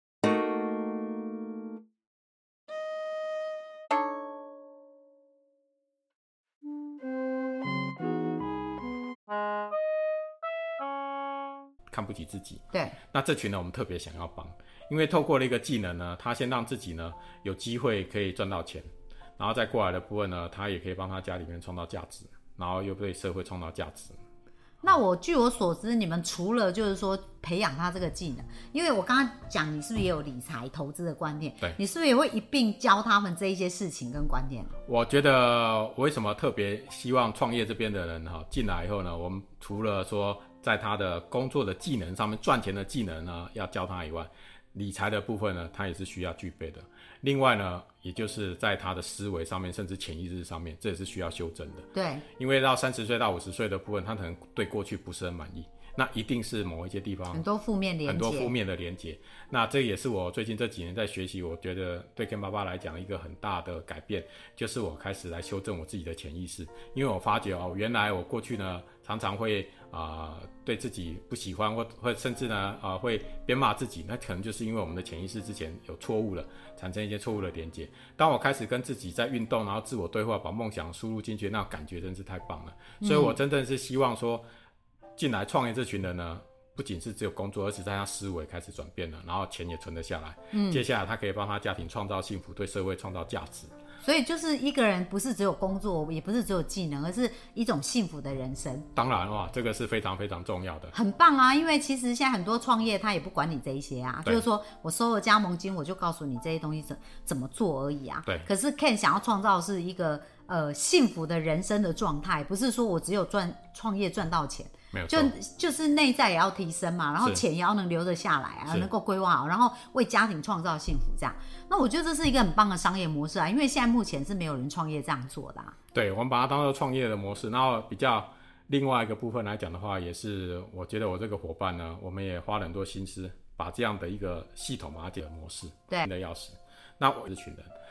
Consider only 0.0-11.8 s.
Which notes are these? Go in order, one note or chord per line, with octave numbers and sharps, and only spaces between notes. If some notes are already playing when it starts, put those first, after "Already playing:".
A3 A#3 D#4 F#4
D#5
D4 D#4 A4 C#5
D4
C4 C5
C#3 F#3 C4 C6
E3 B3 D#4 F#4 G#4
C2 G#4 B5
B3 C6
G#3
D#5
E5
C#4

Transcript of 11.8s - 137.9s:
看不起自己， 对，那这群人，我们特别想要帮，因为透过了一个技能呢，他先让自己呢有机会可以赚到钱，然后再过来的部分呢，他也可以帮他家里面创造价值，然后又对社会创造价值。那我据我所知，你们除了就是说培养他这个技能，因为我刚刚讲你是不是也有理财投资的观念？对，你是不是也会一并教他们这一些事情跟观念？我觉得我为什么特别希望创业这边的人哈进来以后呢，我们除了说在他的工作的技能上面赚钱的技能呢要教他以外，理财的部分呢他也是需要具备的。另外呢，也就是在他的思维上面，甚至潜意识上面，这也是需要修正的。对，因为到三十岁到五十岁的部分，他可能对过去不是很满意，那一定是某一些地方很多负面连很多负面的连接。那这也是我最近这几年在学习，我觉得对 Ken 爸爸来讲一个很大的改变，就是我开始来修正我自己的潜意识，因为我发觉哦，原来我过去呢常常会。啊，对自己不喜欢，或或甚至呢，啊，会鞭骂自己，那可能就是因为我们的潜意识之前有错误了，产生一些错误的连接。当我开始跟自己在运动，然后自我对话，把梦想输入进去，那感觉真是太棒了。所以我真正是希望说，进来创业这群人呢，不仅是只有工作，而且在他思维开始转变了，然后钱也存得下来。嗯，接下来他可以帮他家庭创造幸福，对社会创造价值。所以就是一个人不是只有工作，也不是只有技能，而是一种幸福的人生。当然哇，这个是非常非常重要的。很棒啊，因为其实现在很多创业他也不管你这一些啊，就是说我收了加盟金，我就告诉你这些东西怎怎么做而已啊。对。可是 Ken 想要创造是一个呃幸福的人生的状态，不是说我只有赚创业赚到钱。就就是内在也要提升嘛，然后钱也要能留得下来啊，能够规划好，然后为家庭创造幸福这样。那我觉得这是一个很棒的商业模式啊，因为现在目前是没有人创业这样做的。对，我们把它当做创业的模式。然后比较另外一个部分来讲的话，也是我觉得我这个伙伴呢，我们也花了很多心思，把这样的一个系统把它的模式对的钥匙。那我是群人。